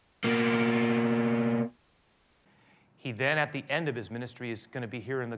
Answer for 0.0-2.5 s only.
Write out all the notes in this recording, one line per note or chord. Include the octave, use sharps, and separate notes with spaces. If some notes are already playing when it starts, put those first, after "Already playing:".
B2 A#3